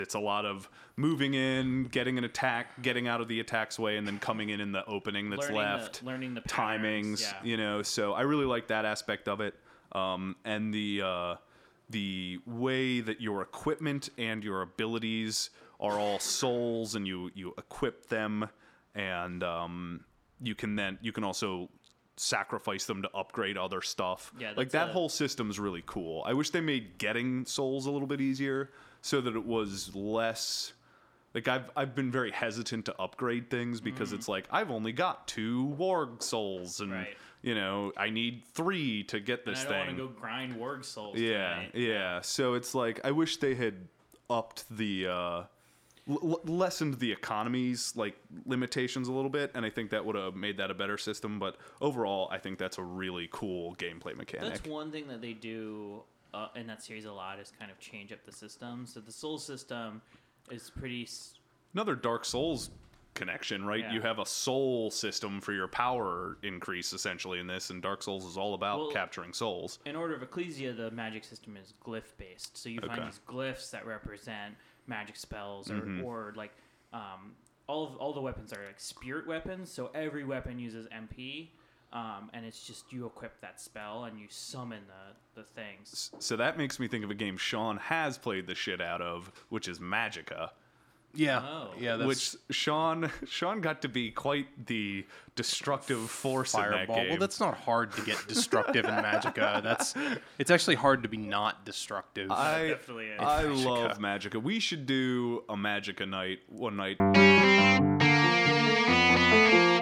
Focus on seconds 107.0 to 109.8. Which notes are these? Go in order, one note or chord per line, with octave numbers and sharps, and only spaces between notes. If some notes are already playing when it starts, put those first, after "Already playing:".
Already playing: G2
G3 C#4
G3
C4
G2
D3
D3 A#3
F3
D3
A3
F2 B3
F2
B3
A3
A#3
F3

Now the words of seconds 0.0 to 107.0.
It's a lot of moving in, getting an attack, getting out of the attack's way, and then coming in in the opening that's Learning the- left. learning the timings, yeah. you know. So I really like that aspect of it, um, and the uh, the way that your equipment and your abilities are all souls, and you you equip them, and um, you can then you can also sacrifice them to upgrade other stuff. Yeah, like that a- whole system's really cool. I wish they made getting souls a little bit easier, so that it was less. Like I've I've been very hesitant to upgrade things because it's like I've only got two warg souls and. Right. you know I need three to get And this I don't want to go grind Warg Souls. yeah, tonight. yeah. So it's like I wish they had upped the uh, l- lessened the economy's like limitations a little bit, and I think that would have made that a better system. But overall, I think that's a really cool gameplay mechanic. That's one thing that they do uh, in that series a lot is kind of change up the system. So the Soul system is pretty. s- another Dark Souls connection, right? Yeah. You have a soul system for your power increase essentially in this, and Dark Souls is all about Well- capturing souls. In Order of Ecclesia, the magic system is glyph based. So you find Okay. these glyphs that represent magic spells, or, Mm-hmm. or like um, all of all the weapons are like spirit weapons. So every weapon uses MP. Um, and it's just you equip that spell and you summon the, the things. So that makes me think of a game Sean has played the shit out of, which is Magicka. Yeah, Oh. yeah. That's which Sean Sean got to be quite the destructive force in that game. Well, that's not hard to get destructive in Magicka. That's it's actually hard to be not destructive. I definitely is. I Magicka. love Magicka. We should do a Magicka night one night.